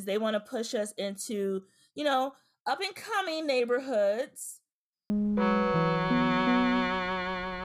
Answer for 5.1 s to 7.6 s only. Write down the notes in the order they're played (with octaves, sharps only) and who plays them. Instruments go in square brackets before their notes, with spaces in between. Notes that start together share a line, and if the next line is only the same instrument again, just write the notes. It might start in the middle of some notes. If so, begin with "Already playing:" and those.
Already playing: [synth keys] G#3
[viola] F#3 [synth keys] B4
[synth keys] E3
B3
B3